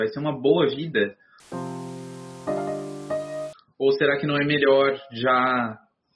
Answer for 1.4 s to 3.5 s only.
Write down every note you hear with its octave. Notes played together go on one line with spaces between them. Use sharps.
C3 F3 C4
D3 G3 D4 F4 D#5
F5
D#5
D#5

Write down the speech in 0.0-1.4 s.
Vai ser uma boa vida?